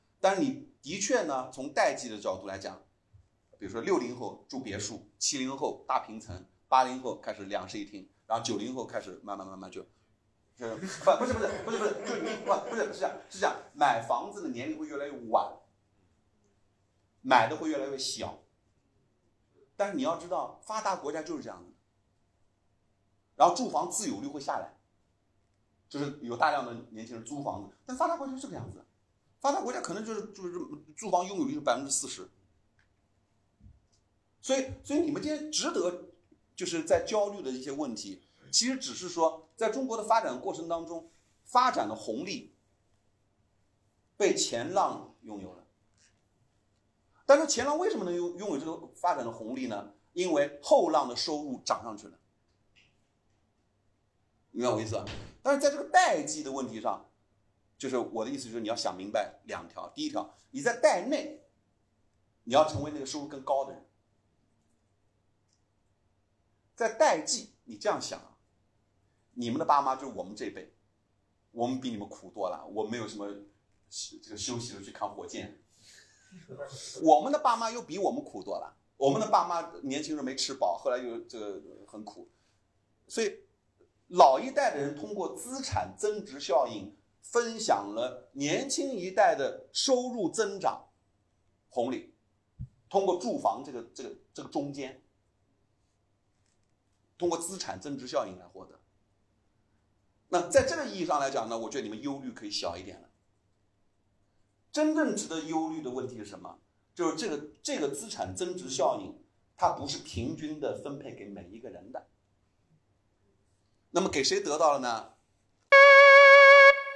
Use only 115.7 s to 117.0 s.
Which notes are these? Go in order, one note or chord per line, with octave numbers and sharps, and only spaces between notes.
C#5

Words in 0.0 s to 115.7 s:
但是你的确呢，从代际的角度来讲，比如说六零后住别墅，七零后大平层，八零后开始两室一厅，然后九零后开始慢慢慢慢就，是不不是不是不是不是就你不不是是这样是这样，买房子的年龄会越来越晚。买的会越来越小，但是你要知道，发达国家就是这样的。然后住房自有率会下来，就是有大量的年轻人租房子，但发达国家是这个样子，发达国家可能就是就是住房拥有率是百分之四十。所以，所以你们今天值得就是在焦虑的一些问题，其实只是说，在中国的发展过程当中，发展的红利被前浪拥有了。但是前浪为什么能拥拥有这个发展的红利呢？因为后浪的收入涨上去了，明白我意思？但是在这个代际的问题上，就是我的意思就是你要想明白两条：第一条，你在代内，你要成为那个收入更高的人；在代际，你这样想啊，你们的爸妈就是我们这辈，我们比你们苦多了，我没有什么这个休息的去看火箭。我们的爸妈又比我们苦多了。我们的爸妈年轻人没吃饱，后来又这个很苦，所以老一代的人通过资产增值效应分享了年轻一代的收入增长红利，通过住房这个这个这个中间，通过资产增值效应来获得。那在这个意义上来讲呢，我觉得你们忧虑可以小一点了。真正值得忧虑的问题是什么？就是这个这个资产增值效应，它不是平均的分配给每一个人的。那么给谁得到了呢？